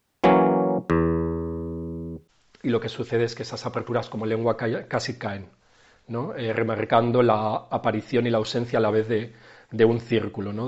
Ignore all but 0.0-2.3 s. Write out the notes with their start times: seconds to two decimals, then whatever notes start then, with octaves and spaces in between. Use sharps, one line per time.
0.24 E3 F#3 A#3 C#4
0.90 E2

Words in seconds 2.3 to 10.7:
y lo que sucede es que esas aperturas como lengua casi caen, ¿no? Eh, remarcando la aparición y la ausencia a la vez de, un círculo, ¿no?